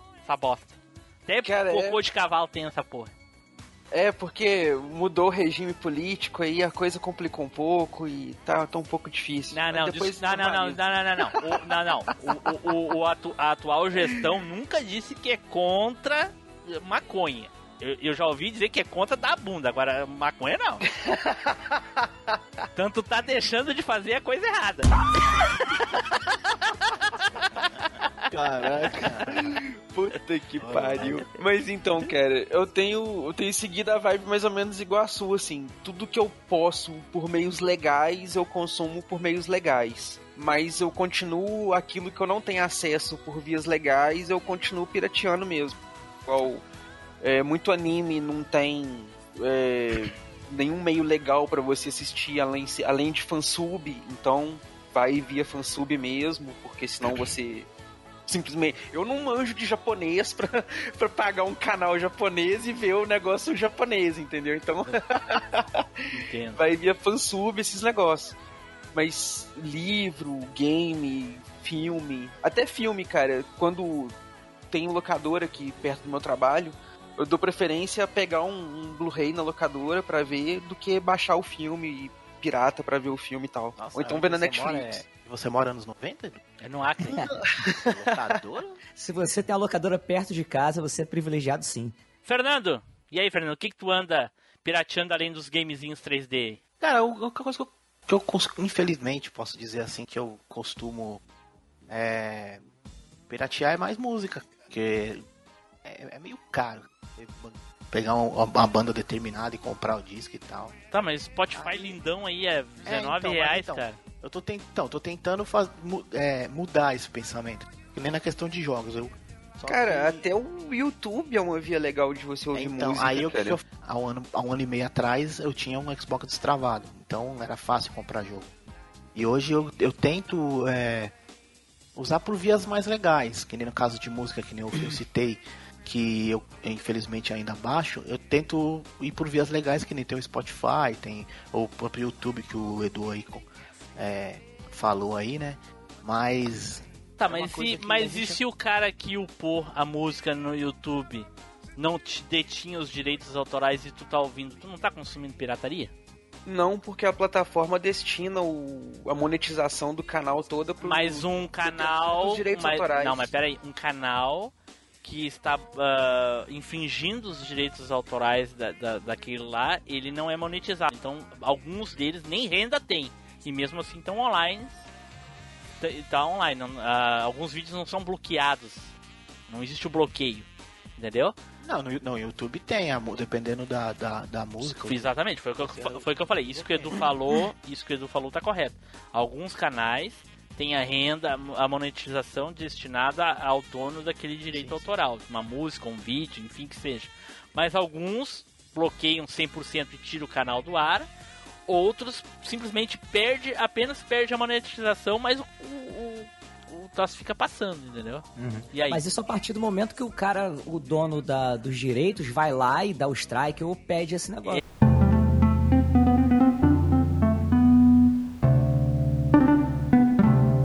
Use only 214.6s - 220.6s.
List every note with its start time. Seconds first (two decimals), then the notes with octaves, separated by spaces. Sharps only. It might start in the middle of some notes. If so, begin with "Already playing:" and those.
214.82 C3 A3
214.86 E2
215.01 G3
215.12 A3
215.42 A3
215.72 C4
215.95 B3
216.07 B3
216.18 C4
216.31 B3
216.40 C4
216.62 F2 D3 D4
216.92 C4
217.22 A3
217.52 B3
218.43 D2 C3
219.34 D4
219.40 C4
219.48 D4
219.93 B3
220.19 G3
220.23 D2 C3 A3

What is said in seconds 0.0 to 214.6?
Essa bosta. Até Cara, cocô é- de cavalo tem essa porra. É, porque mudou o regime político aí, a coisa complicou um pouco e tá, tá um pouco difícil. Não, não, depois não, não, não, não, normaliza. não, não, O- não, não. O, o, o- o atu- a atual gestão nunca disse que é contra maconha. Eu, eu já ouvi dizer que é contra da bunda, agora maconha não. Tanto tá deixando de fazer a coisa errada. Caraca. Puta que pariu. Mas então, cara, eu tenho, eu tenho seguido a vibe mais ou menos igual a sua, assim. Tudo que eu posso por meios legais, eu consumo por meios legais. Mas eu continuo aquilo que eu não tenho acesso por vias legais, eu continuo pirateando mesmo. Igual, é, muito anime não tem é, nenhum meio legal pra você assistir além, além de fansub, então vai via fansub mesmo, porque senão você simplesmente. Eu não manjo de japonês pra, pra pagar um canal japonês e ver o negócio japonês, entendeu? Então vai via fansub esses negócios. Mas livro, game, filme, até filme, cara, quando tem locadora aqui perto do meu trabalho, eu dou preferência a pegar um, um Blu-ray na locadora pra ver do que baixar o filme pirata pra ver o filme e tal. Ou então ver na Netflix. Mora, é- Você mora anos 90? É no Acre. Locadora? Se você tem a locadora perto de casa, você é privilegiado sim. Fernando, e aí, Fernando, o que, que tu anda pirateando além dos gamezinhos 3D? Cara, a única coisa que eu, que eu infelizmente posso dizer assim que eu costumo é, piratear é mais música, porque é, é meio caro pegar um- uma banda determinada e comprar o disco e tal. Tá, mas Spotify lindão aí é 19 É, então, mas reais, então, cara. Eu tô, tent- então, tô tentando faz- é, mudar esse pensamento, que nem na questão de jogos. Eu, Cara, que- até o YouTube é uma via legal de você ouvir então, música. aí eu, que eu- há, um ano, há um ano e meio atrás eu tinha um Xbox destravado, então era fácil comprar jogo. E hoje eu, eu tento é, usar por vias mais legais, que nem no caso de música que nem eu, eu citei, que eu infelizmente ainda baixo, eu tento ir por vias legais, que nem tem o Spotify, tem o próprio YouTube que o Edu aí é, falou aí, né? Mas Tá, É mas, coisa e, mas e se o cara que upou a música no YouTube não te detinha os direitos autorais e tu tá ouvindo, tu não tá consumindo pirataria? Não, porque a plataforma destina o- a monetização do canal toda pro. Mas um canal. dos direitos mas- autorais. Não, mas peraí, um canal que está ah, infringindo os direitos autorais da, da, daquele lá, ele não é monetizado. Então, alguns deles nem renda tem. E mesmo assim estão online. Tá, online. não- ah, alguns vídeos não são bloqueados. Não existe o bloqueio. Entendeu? não, no, no YouTube tem, a dependendo da, da, da música. Exatamente, foi o, que eu, foi o que eu falei. Isso que o Edu falou, isso que o Edu falou tá correto. Alguns canais têm a renda, a monetização destinada ao dono daquele direito autoral, uma música, um vídeo, enfim que seja. Mas alguns bloqueiam 100% e tiram o canal do ar. Outros simplesmente perde, apenas perde a monetização, mas o, o, o- o troço fica passando, entendeu? E aí? Mas isso a partir do momento que o cara, o dono da, dos direitos, vai lá e dá o strike ou pede esse negócio.